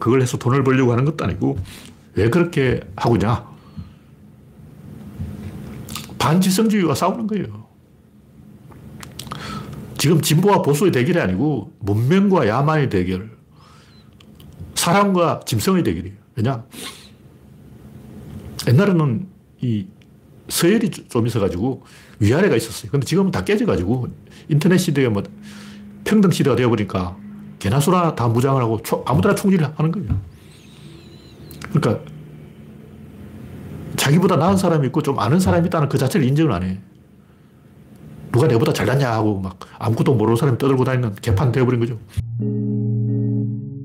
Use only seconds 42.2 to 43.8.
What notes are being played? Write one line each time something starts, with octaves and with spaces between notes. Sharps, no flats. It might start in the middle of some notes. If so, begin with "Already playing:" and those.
Already playing: A#2
G#3 C#4 G#4
A#2
G#3 C#4 G#4
C#3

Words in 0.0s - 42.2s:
그걸 해서 돈을 벌려고 하는 것도 아니고 왜 그렇게 하고 있냐? 반지성주의와 싸우는 거예요. 지금 진보와 보수의 대결이 아니고 문명과 야만의 대결. 사람과 짐승의 대결이에요. 왜냐? 옛날에는 이 서열이 좀 있어가지고 위아래가 있었어요. 근데 지금은 다 깨져가지고 인터넷 시대에 뭐 평등 시대가 되어버리니까 개나 소나 다 무장을 하고 초, 아무데나 총질을 하는 거예요. 그러니까 자기보다 나은 사람이 있고 좀 아는 사람이 있다는 그 자체를 인정을 안 해. 누가 내보다 잘났냐 하고 막 아무것도 모르는 사람이 떠들고 다니는 개판 되어버린 거죠.